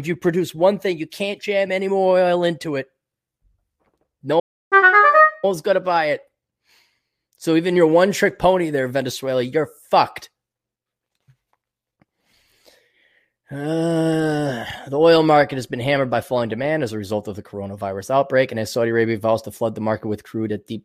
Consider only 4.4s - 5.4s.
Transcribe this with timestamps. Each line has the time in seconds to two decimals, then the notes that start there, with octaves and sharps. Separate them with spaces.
4.73 G4
4.83 F#4
4.93 G#4
5.04 D5
5.14 D#5